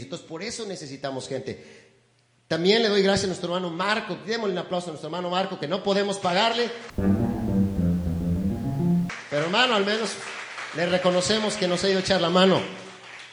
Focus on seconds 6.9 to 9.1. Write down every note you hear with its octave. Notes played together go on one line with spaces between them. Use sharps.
G2
A2
A#2
A2
G2
F2
E2
F2
G2
A#2
C#3
F3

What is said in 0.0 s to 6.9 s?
Entonces, por eso necesitamos gente. También le doy gracias a nuestro hermano Marco. Démosle un aplauso a nuestro hermano Marco, que no podemos pagarle,